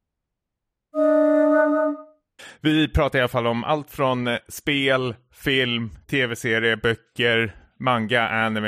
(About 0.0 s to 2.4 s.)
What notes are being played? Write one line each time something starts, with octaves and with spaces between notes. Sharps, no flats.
D4 D#5 D#6